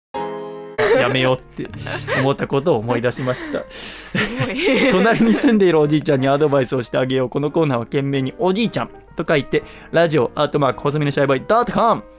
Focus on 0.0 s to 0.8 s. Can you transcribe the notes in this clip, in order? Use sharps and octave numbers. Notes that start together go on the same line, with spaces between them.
E3 G#3 C4 G#5 A#5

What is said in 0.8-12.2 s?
はやめようって思ったことを思い出しました。隣に住んでいるおじいちゃんにアドバイスをしてあげようこのコーナーは懸命におじいちゃんと書いてラジオアートマーク細身のシャイボーイ .com